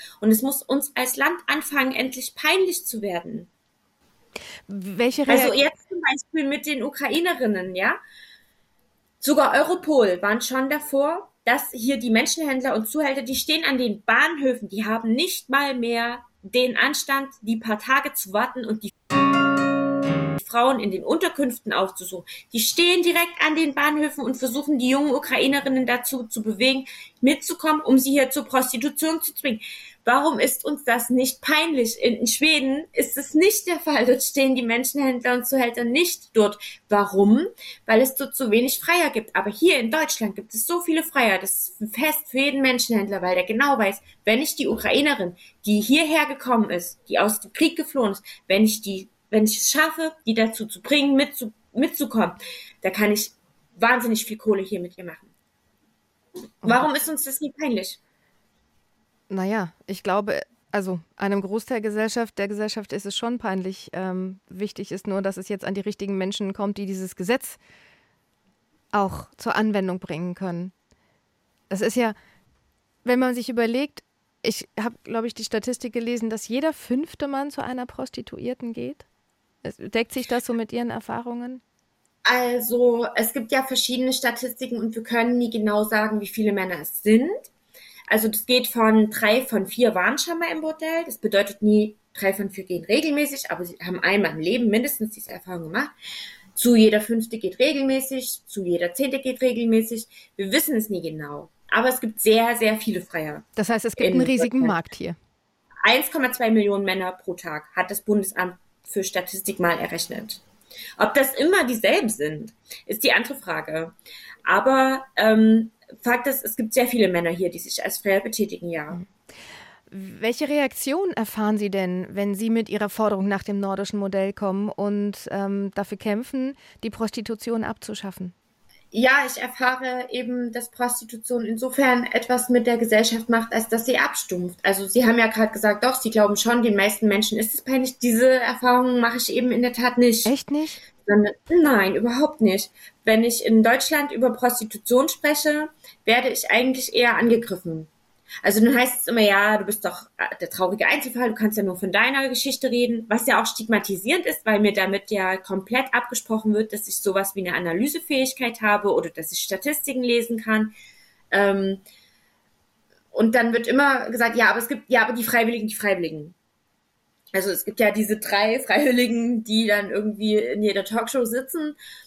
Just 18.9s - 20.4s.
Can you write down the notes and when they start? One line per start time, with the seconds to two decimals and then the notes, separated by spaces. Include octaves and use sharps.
19.10 C#3 G3 C#4 D#5
19.33 F5
19.57 D#5
20.02 F2 D#3 G#3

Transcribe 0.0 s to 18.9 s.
Und es muss uns als Land anfangen, endlich peinlich zu werden. Welche Re also jetzt zum Beispiel mit den Ukrainerinnen, ja. Sogar Europol waren schon davor, dass hier die Menschenhändler und Zuhälter, die stehen an den Bahnhöfen, die haben nicht mal mehr den Anstand, die paar Tage zu warten und die